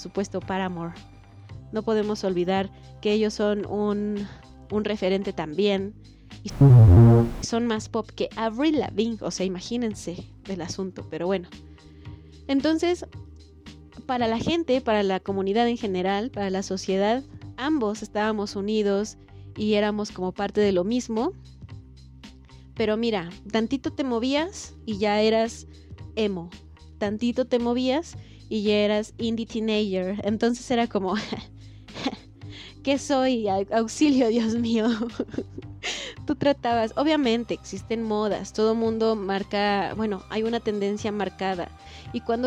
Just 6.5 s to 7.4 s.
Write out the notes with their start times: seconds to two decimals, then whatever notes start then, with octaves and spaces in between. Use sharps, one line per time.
6.61 C#3
6.70 B2
6.79 A2
6.88 F2
6.97 A#2